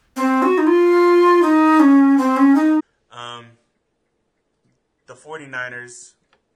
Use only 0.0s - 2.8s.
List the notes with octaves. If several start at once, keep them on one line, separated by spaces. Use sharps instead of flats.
C4
F#4
D#4
F4
D#4
C#4
C4
C#4
D#4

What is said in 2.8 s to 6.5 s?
um, the 49ers